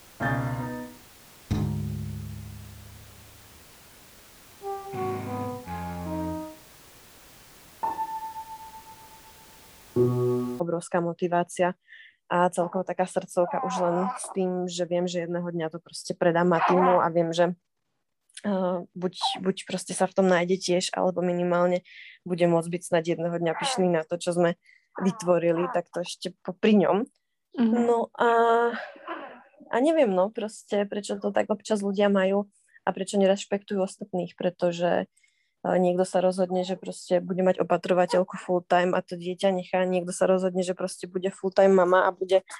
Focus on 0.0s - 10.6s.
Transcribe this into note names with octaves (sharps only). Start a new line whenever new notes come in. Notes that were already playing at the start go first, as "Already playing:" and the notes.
G#1 C#2 B2 G#5 G6 A6
B3 D#4
D2 G#2
G4
G#2 C3 F#4
B3
F2 G#5
D#4
A5
B2